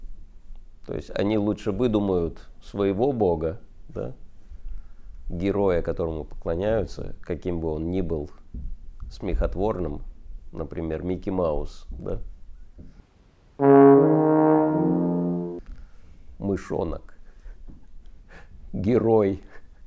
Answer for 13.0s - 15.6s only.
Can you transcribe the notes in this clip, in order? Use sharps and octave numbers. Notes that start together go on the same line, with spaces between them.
C#3
D#3
F2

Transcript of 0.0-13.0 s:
То есть они лучше выдумают своего Бога, да, героя, которому поклоняются, каким бы он ни был смехотворным, например, Микки Маус, да,